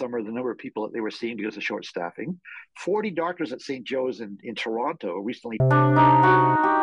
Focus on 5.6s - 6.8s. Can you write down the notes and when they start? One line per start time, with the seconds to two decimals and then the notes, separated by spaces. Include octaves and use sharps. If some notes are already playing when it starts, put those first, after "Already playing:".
Already playing: C3
5.70 D4
5.96 D#4
6.23 F#4
6.63 G4